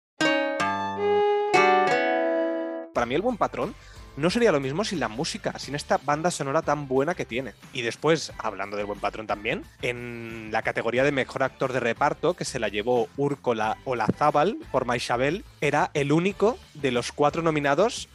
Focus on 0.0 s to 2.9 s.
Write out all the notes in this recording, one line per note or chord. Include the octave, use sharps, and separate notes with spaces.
C#4 D#4 C#5
G2 A5
G#4
G3 D4 F#4
B3 C#4 E4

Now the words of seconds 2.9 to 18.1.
Para mí el buen patrón no sería lo mismo sin la música, sin esta banda sonora tan buena que tiene. Y después, hablando del buen patrón también, en la categoría de mejor actor de reparto, que se la llevó Úrcola Olazábal por Maishabel, era el único de los cuatro nominados